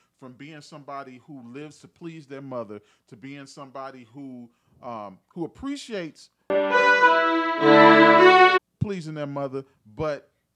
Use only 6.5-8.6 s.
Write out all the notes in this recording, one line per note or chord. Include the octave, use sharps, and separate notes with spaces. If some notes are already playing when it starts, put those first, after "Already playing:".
Already playing: G3 D4
B4
E4
D3 A3 D4 E4
F#4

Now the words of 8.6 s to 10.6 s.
pleasing their mother, but